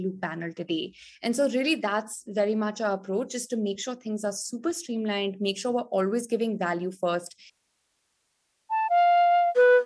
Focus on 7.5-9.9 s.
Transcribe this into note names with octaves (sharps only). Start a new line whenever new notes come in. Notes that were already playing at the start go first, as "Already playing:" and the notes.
A5
F5
B4